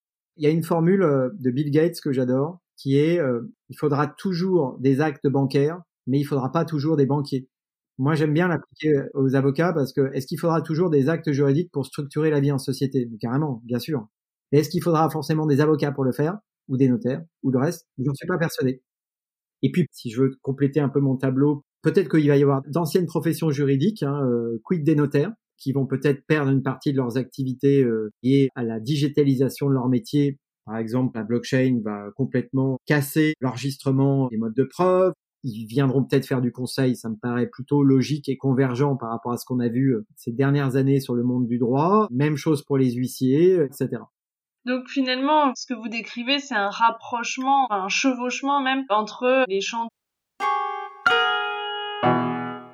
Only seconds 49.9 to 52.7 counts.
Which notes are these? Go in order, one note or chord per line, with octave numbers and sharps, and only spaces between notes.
G4 G#4 C#6
G#4 A#4 F#5 F6
B2 E3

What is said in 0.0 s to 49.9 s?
Il y a une formule euh, de Bill Gates que j'adore, qui est euh, il faudra toujours des actes bancaires, mais il faudra pas toujours des banquiers. Moi, j'aime bien l'appliquer aux avocats parce que est-ce qu'il faudra toujours des actes juridiques pour structurer la vie en société? Carrément, bien sûr. Est-ce qu'il faudra forcément des avocats pour le faire, ou des notaires, ou le reste? Je ne suis pas persuadé. Et puis, si je veux compléter un peu mon tableau, peut-être qu'il va y avoir d'anciennes professions juridiques, hein, euh, quid des notaires, qui vont peut-être perdre une partie de leurs activités euh, liées à la digitalisation de leur métier. Par exemple, la blockchain va complètement casser l'enregistrement des modes de preuve. Ils viendront peut-être faire du conseil, ça me paraît plutôt logique et convergent par rapport à ce qu'on a vu euh, ces dernières années sur le monde du droit. Même chose pour les huissiers, etc. Donc finalement, ce que vous décrivez, c'est un rapprochement, un chevauchement même entre les champs